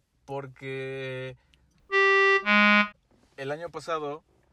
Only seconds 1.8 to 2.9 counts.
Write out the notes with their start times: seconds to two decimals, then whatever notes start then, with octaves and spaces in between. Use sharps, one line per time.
1.92 G4
2.45 G#3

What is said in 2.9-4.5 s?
el año pasado